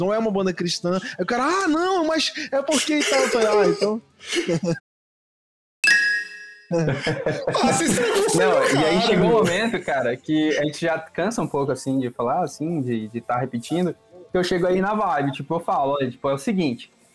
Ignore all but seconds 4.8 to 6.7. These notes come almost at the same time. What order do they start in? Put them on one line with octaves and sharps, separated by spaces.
E7 G#6 A#6